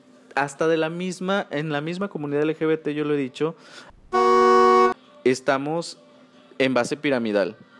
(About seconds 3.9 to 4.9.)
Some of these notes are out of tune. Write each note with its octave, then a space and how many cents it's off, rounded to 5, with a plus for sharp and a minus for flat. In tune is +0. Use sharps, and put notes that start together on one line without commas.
A#3 +35 F#4 +10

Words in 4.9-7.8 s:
estamos en base piramidal.